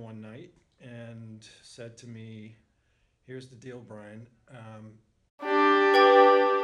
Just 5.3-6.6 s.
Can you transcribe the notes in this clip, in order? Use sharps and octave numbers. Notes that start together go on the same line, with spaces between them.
D4 G4
B4 G5 A6